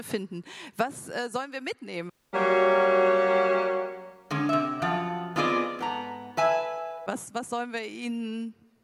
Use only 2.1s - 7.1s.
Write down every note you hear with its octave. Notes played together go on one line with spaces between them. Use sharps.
F#3 G3 A#3 C#4 F#4 C#5
D3 G#3 C#4
C3 E5
F#2 F3 F4 F#5
B3 C4 F4 G#4 D5 D#5
G#2 B3 A#5
B4 E5 G#5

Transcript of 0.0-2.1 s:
finden, was äh, sollen wir mitnehmen?